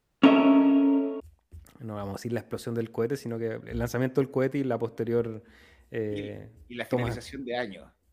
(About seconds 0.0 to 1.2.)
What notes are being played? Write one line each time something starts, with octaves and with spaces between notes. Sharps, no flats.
C#4 A4 A#4 D#5 E5